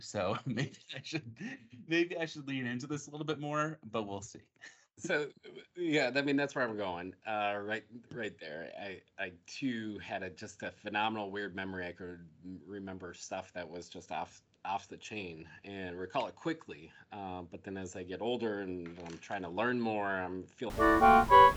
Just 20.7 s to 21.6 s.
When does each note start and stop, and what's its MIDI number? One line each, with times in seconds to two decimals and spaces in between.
20.78 20.95 57
20.78 20.95 64
20.78 20.95 66
20.78 20.95 74
21.01 21.19 57
21.01 21.19 58
21.01 21.19 65
21.01 21.19 66
21.01 21.19 79
21.30 21.47 67
21.30 21.47 71
21.30 21.47 73
21.30 21.47 83